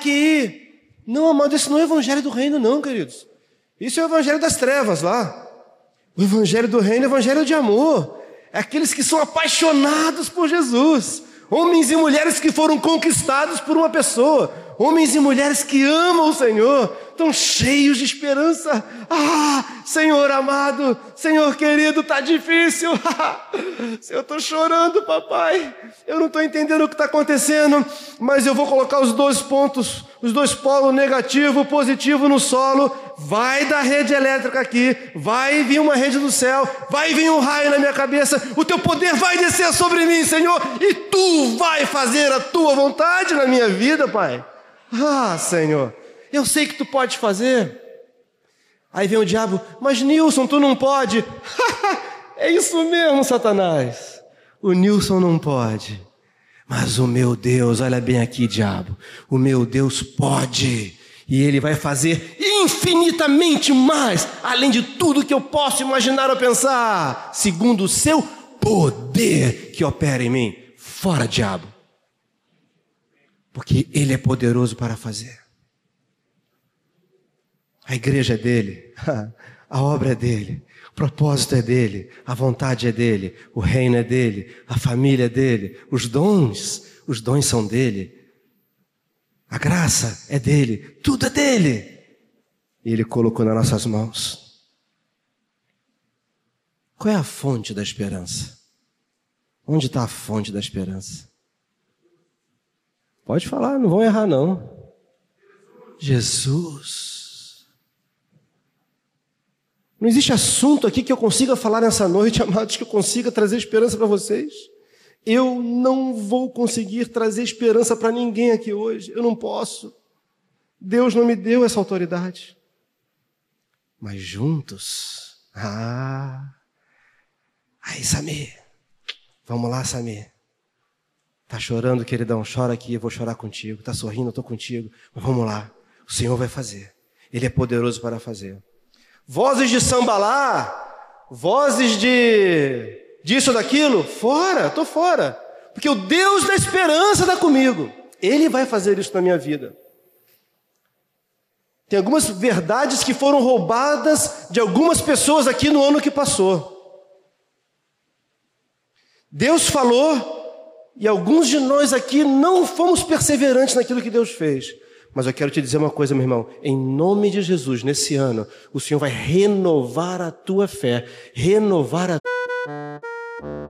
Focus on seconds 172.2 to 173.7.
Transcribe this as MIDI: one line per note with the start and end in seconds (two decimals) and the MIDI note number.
172.25 172.45 71
172.48 172.65 71
172.66 172.96 50
173.03 173.39 70
173.40 173.65 38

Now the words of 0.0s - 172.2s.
que ir. Não, amado, isso não é o evangelho do reino, não, queridos. Isso é o evangelho das trevas lá. O evangelho do reino é o evangelho de amor. É aqueles que são apaixonados por Jesus. Homens e mulheres que foram conquistados por uma pessoa. Homens e mulheres que amam o Senhor tão cheios de esperança. Ah, Senhor amado, Senhor querido, tá difícil. eu estou chorando, papai. Eu não estou entendendo o que está acontecendo, mas eu vou colocar os dois pontos, os dois polos negativo, positivo no solo. Vai da rede elétrica aqui, vai vir uma rede do céu, vai vir um raio na minha cabeça. O teu poder vai descer sobre mim, Senhor, e tu vai fazer a tua vontade na minha vida, Pai. Ah, Senhor. Eu sei que tu pode fazer. Aí vem o diabo, mas Nilson, tu não pode. é isso mesmo, Satanás. O Nilson não pode. Mas o meu Deus, olha bem aqui, diabo. O meu Deus pode. E ele vai fazer infinitamente mais, além de tudo que eu posso imaginar ou pensar, segundo o seu poder que opera em mim. Fora, diabo. Porque ele é poderoso para fazer. A igreja é dele, a obra é dele, o propósito é dele, a vontade é dele, o reino é dele, a família é dele, os dons, os dons são dele, a graça é dele, tudo é dele. E ele colocou nas nossas mãos. Qual é a fonte da esperança? Onde está a fonte da esperança? Pode falar, não vão errar não. Jesus. Não existe assunto aqui que eu consiga falar nessa noite, amados, que eu consiga trazer esperança para vocês. Eu não vou conseguir trazer esperança para ninguém aqui hoje. Eu não posso. Deus não me deu essa autoridade. Mas juntos. Ah. Aí, Samir. Vamos lá, Samir. Tá chorando, queridão? Chora aqui, eu vou chorar contigo. Tá sorrindo, eu tô contigo. Mas vamos lá. O Senhor vai fazer. Ele é poderoso para fazer. Vozes de sambalá, vozes de disso, daquilo, fora, estou fora. Porque o Deus da esperança está comigo. Ele vai fazer isso na minha vida. Tem algumas verdades que foram roubadas de algumas pessoas aqui no ano que passou. Deus falou e alguns de nós aqui não fomos perseverantes naquilo que Deus fez. Mas eu quero te dizer uma coisa, meu irmão. Em nome de Jesus, nesse ano, o Senhor vai renovar a tua fé, renovar a